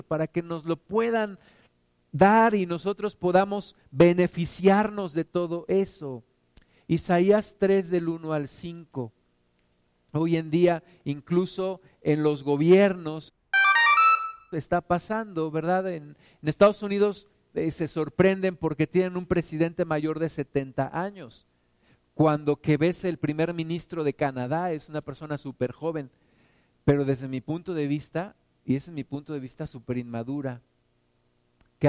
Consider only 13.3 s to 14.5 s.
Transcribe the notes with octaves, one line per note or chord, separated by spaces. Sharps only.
G5
D6
A#5
D6
E6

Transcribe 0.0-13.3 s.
para que nos lo puedan dar y nosotros podamos beneficiarnos de todo eso. Isaías 3 del 1 al 5. Hoy en día, incluso en los gobiernos,